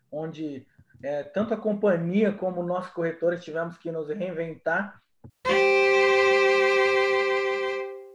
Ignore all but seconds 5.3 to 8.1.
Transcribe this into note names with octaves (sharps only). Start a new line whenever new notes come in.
G4 C5